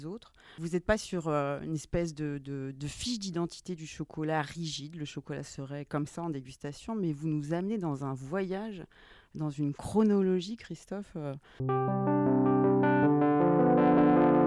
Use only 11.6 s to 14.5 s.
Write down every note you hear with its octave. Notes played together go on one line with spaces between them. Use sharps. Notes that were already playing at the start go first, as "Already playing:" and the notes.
Already playing: C3
G4
G3
D4
C3
G4
G3
D4
D3
D3
F3
B3
D3
D3
F3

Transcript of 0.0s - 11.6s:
autres. Vous n'êtes pas sur euh, une espèce de, de, fiche d'identité du chocolat rigide. Le chocolat serait comme ça en dégustation, mais vous nous amenez dans un voyage, dans une chronologie, Christophe, euh,